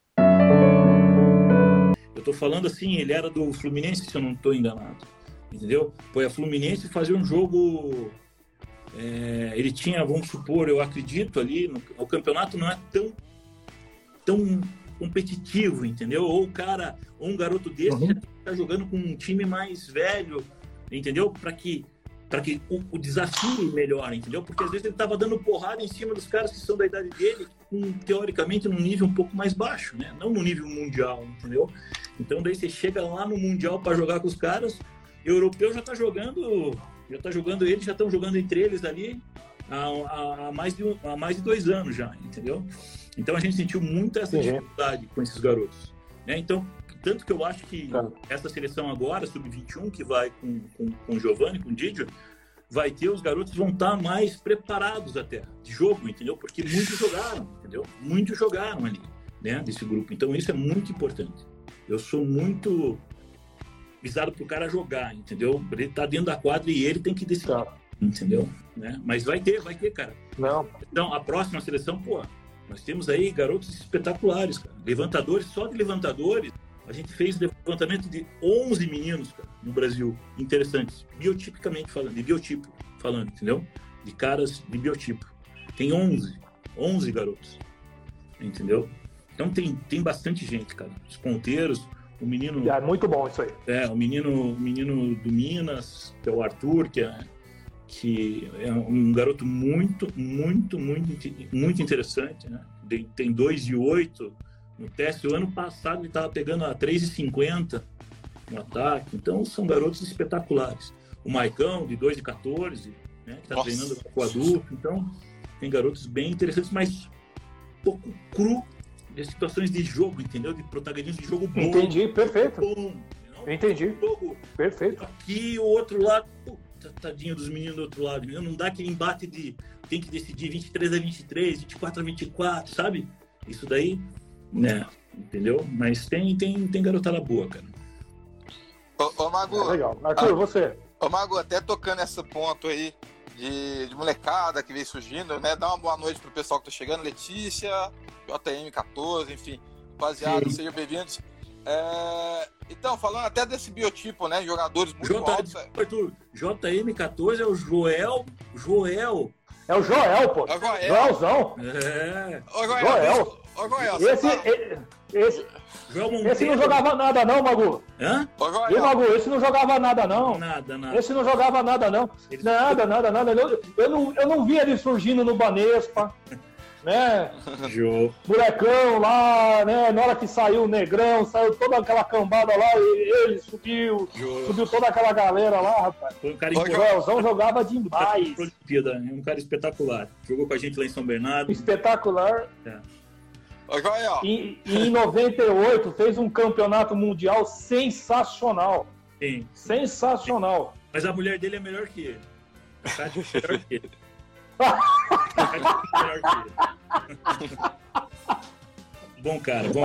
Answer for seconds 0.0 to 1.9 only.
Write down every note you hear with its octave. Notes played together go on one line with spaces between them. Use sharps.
F#2 E5
D5
D3
C#5
F#2
D3
F#2 B4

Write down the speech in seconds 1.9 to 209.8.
Eu tô falando assim, ele era do Fluminense, se eu não tô enganado. Entendeu? Foi a Fluminense fazer um jogo é, ele tinha, vamos supor, eu acredito ali, no, o campeonato não é tão, tão competitivo, entendeu? Ou o cara, ou um garoto desse uhum. está jogando com um time mais velho, entendeu? Para que para que o, o, desafio melhore, entendeu? Porque às vezes ele estava dando porrada em cima dos caras que são da idade dele, com, teoricamente num nível um pouco mais baixo, né? Não no nível mundial, entendeu? Então daí você chega lá no mundial para jogar com os caras, o europeu já está jogando já está jogando eles, já estão jogando entre eles ali há, há, mais de, há mais de dois anos já, entendeu? Então a gente sentiu muito essa dificuldade com esses garotos. Né? Então, tanto que eu acho que tá. essa seleção agora, sub-21, que vai com, com, com o Giovanni, com o Didio, vai ter, os garotos vão estar tá mais preparados até de jogo, entendeu? Porque muitos jogaram, entendeu? Muitos jogaram ali, né, desse grupo. Então isso é muito importante. Eu sou muito visado pro cara jogar, entendeu? Ele tá dentro da quadra e ele tem que decidir. Tá. Entendeu? Né? Mas vai ter, vai ter, cara. Não. Então, a próxima seleção, pô, nós temos aí garotos espetaculares, cara. Levantadores, só de levantadores, a gente fez levantamento de 11 meninos, cara, no Brasil, interessantes, biotipicamente falando, de biotipo falando, entendeu? De caras de biotipo. Tem 11, 11 garotos, entendeu? Então tem, tem bastante gente, cara. Os ponteiros, o menino. É muito bom isso aí. É, o menino, o menino do Minas, que é o Arthur, que é, que é um garoto muito, muito, muito, muito interessante, né? Tem 2,8 no teste. O ano passado ele estava pegando a 3,50 no ataque. Então são garotos espetaculares. O Maicão, de 2,14, né? Que está treinando com o adulto. Então tem garotos bem interessantes, mas pouco cru de situações de jogo, entendeu? De protagonismo de jogo bom. Entendi, perfeito. Bom, Entendi. Jogo, perfeito. Aqui o outro lado, puta, tadinho dos meninos do outro lado, não dá aquele embate de tem que decidir 23 a 23, 24 a 24, sabe? Isso daí, né? Entendeu? Mas tem, tem, tem garotada boa, cara. Ô, ô Mago. É legal. Arthur, ah, você. Ô, Mago, até tocando esse ponto aí de, de molecada que vem surgindo, né? Dá uma boa noite pro pessoal que tá chegando, Letícia, JM14, enfim, rapaziada, sejam bem-vindos. É... Então, falando até desse biotipo, né? Jogadores muito J... altos. Arthur, JM14 é o Joel, Joel É o Joel, pô. É o Joel. Joelzão. É. Ô, Joel. Joel. Ô, Joel esse, tá... esse, esse não jogava nada, não, Magu. Hã? Ô. E, Magu, esse não jogava nada, não. Nada, nada. Esse não jogava nada, não. Nada, nada, nada. Eu, eu, não, eu não vi ele surgindo no Banespa né? Jô. Molecão lá, né? Na hora que saiu o Negrão, saiu toda aquela cambada lá, ele subiu, Jô. subiu toda aquela galera lá, rapaz. Foi um cara o jogava demais. Um cara espetacular. Jogou com a gente lá em São Bernardo. Espetacular. É. E, e em 98 fez um campeonato mundial sensacional. Sim. Sensacional. Mas a mulher dele é melhor que ele. A é melhor que ele. bom cara, bom.